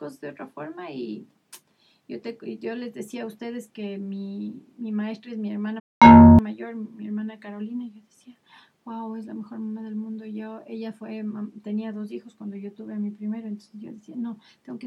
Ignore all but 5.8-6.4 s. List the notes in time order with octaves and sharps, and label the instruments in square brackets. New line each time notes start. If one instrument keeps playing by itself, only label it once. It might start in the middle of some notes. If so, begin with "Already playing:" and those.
[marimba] F2 D#3 A#3